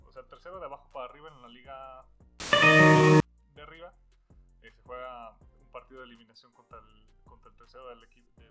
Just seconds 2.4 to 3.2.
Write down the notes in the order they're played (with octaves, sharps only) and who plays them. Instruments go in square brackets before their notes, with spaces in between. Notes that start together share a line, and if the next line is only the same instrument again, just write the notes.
[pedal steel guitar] D5
D#3 D#5
F#3
D#3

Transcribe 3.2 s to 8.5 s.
de arriba. Eh, se juega un partido de eliminación contra el, contra el tercero del equipo de